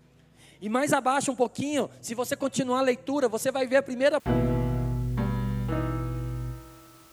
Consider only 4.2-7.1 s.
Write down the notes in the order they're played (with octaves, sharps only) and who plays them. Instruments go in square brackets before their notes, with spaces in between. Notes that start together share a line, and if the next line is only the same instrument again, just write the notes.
[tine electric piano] A1 B2 [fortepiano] D#2 E4 B4
[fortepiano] G2
E3 D#4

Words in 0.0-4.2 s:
E mais abaixo um pouquinho, se você continuar a leitura, você vai ver a primeira